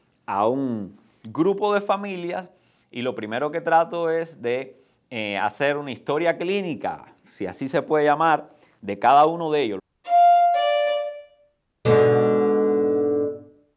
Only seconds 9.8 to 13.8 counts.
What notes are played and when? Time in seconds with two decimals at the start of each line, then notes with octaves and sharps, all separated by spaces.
10.05 F5
10.54 D5
11.85 G#2 B2 D3